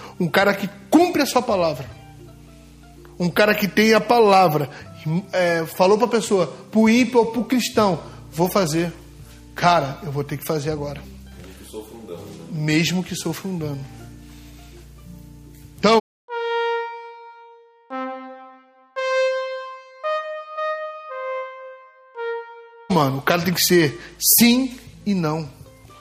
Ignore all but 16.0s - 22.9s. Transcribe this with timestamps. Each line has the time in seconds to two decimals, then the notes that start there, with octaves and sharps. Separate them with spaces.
16.30 A#4
17.91 C4
18.97 C5
20.04 D#5
20.57 D#5
21.10 C5
22.17 A#4